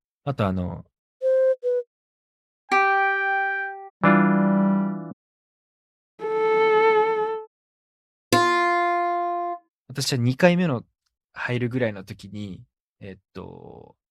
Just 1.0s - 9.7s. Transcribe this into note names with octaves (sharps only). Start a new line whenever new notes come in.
C5
B4
G4 G5
E3 G3 D4 F4
A4
F4